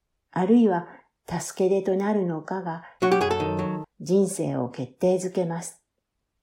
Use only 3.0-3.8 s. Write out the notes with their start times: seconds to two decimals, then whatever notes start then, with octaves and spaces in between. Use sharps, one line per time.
3.02 F#3 F#4
3.12 G4
3.21 F#2 G#4
3.31 A4
3.40 D#3
3.59 F#3